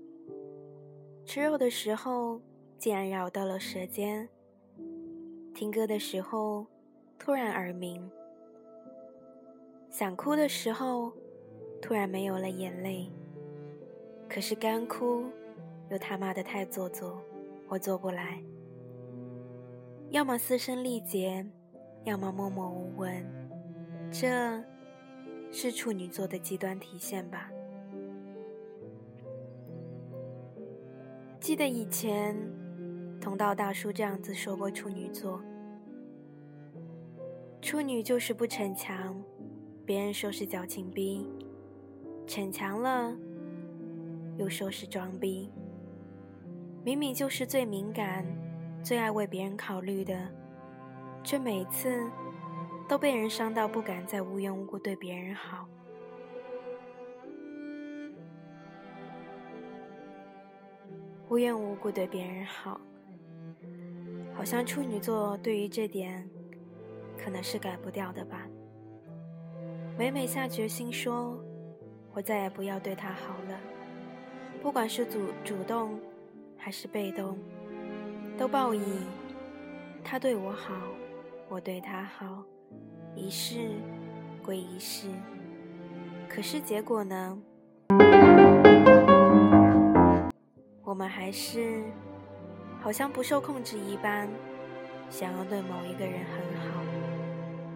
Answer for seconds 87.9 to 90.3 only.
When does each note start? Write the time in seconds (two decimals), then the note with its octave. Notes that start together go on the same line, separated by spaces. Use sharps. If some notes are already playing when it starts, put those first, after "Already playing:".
Already playing: G3
87.99 G2 G#4
88.12 G4
88.21 G1 F4
88.38 G4
88.43 G1
88.65 G#1 G#4
88.86 G#1 C5
89.08 G3 C#5
89.29 G#2
89.52 G#1
89.74 G#1
89.95 F2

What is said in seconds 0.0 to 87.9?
吃肉的时候竟然咬到了舌尖，听歌的时候突然耳鸣。想哭的时候，突然没有了眼泪。可是干哭，又他妈的太做作，我做不来。要么嘶声力竭，要么默默无闻，这是处女座的极端体现吧。记得以前同道大叔这样子说过处女座：处女就是不逞强，别人说是矫情逼；逞强了，又说是装逼。明明就是最敏感、最爱为别人考虑的，却每次都被人伤到，不敢再无缘无故对别人好。无缘无故对别人好，好像处女座对于这点可能是改不掉的吧。每每下决心说，我再也不要对他好了，不管是主主动还是被动，都报以他对我好，我对他好，一世归一世。可是结果呢？